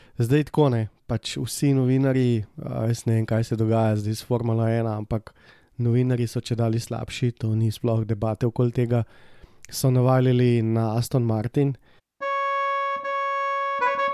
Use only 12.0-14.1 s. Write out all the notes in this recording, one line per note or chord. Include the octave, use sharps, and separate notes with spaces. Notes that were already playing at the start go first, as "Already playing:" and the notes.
C#5
C#5
B4
C#5
C#5